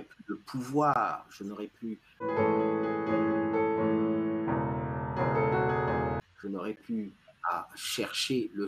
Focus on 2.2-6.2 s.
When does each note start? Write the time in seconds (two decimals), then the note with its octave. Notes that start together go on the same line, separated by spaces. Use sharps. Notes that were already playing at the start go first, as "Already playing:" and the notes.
Already playing: A2 E3 G#3 C#4 B4
2.29 G#4
2.36 A2 E3 G#3 C#4 A4
2.60 G#4
2.83 G#4
3.06 A2 E3 G#3 C#4 G#4
3.30 G#4
3.53 A4
3.76 A2 E3 G#3 C#4
4.46 E1 E2 C#3 G#3
5.16 E1 E2 C#3 G#3 G#4
5.35 A4
5.52 F#4
5.69 G#4
5.87 E1 E2 C#3 G#3 G#4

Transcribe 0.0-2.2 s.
plus de pouvoir, je n'aurais plus,